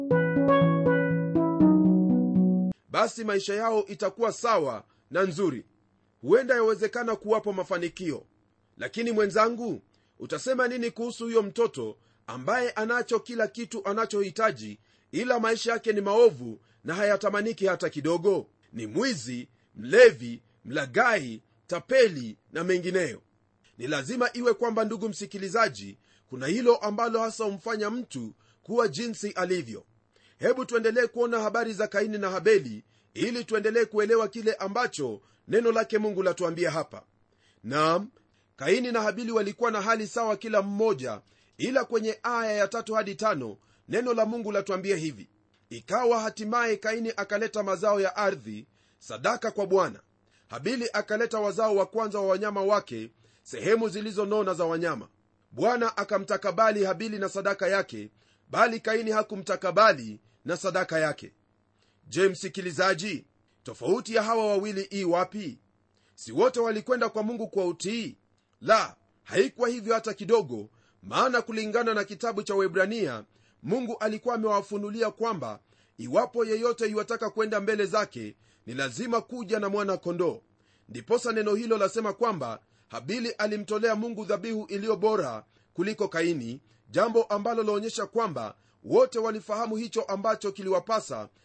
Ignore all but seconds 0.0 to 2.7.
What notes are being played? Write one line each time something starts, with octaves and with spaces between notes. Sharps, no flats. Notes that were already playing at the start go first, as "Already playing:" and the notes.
Already playing: C#4
E3 B4
C#4
C#5
E3
C#4 B4
E3
C#4 E4
F#3 D#4
F#3
B3
F#3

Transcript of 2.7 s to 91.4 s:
basi maisha yao itakuwa sawa na nzuri. Huenda yawezekana kuwapo mafanikio lakini mwenzangu utasema nini kuhusu huyo mtoto ambaye anacho kila kitu anachohitaji ila maisha yake ni maovu na hayatamaniki hata kidogo? Ni mwizi mlevi mlagai tapeli na mengineyo. Ni lazima iwe kwamba ndugu msikilizaji kuna hilo ambalo hasa humfanya mtu kuwa jinsi alivyo. Hebu tuendelee kuona habari za kaini na habeli ili tuendelee kuelewa kile ambacho neno lake mungu latuambia hapa. Naam kaini na habili walikuwa na hali sawa kila mmoja ila kwenye aya ya tatu hadi tano neno la mungu latuambia hivi. Ikawa hatimaye kaini akaleta mazao ya ardhi sadaka kwa bwana. Habili akaleta wazao wa kwanza wa wanyama wake sehemu zilizonona za wanyama. Bwana akamtakabali habili na sadaka yake bali kaini hakumtakabali na sadaka yake. Je msikilizaji tofauti ya hawa wawili ii wapi? Si wote walikwenda kwa mungu kwa utii la haikuwa hivyo hata kidogo maana kulingana na kitabu cha webrania mungu alikuwa amewafunulia kwamba iwapo yeyote iwataka kwenda mbele zake ni lazima kuja na mwana kondoo ndiposa neno hilo lasema kwamba habili alimtolea mungu dhabihu iliyo bora kuliko kaini jambo ambalo laonyesha kwamba wote walifahamu hicho ambacho kiliwapasa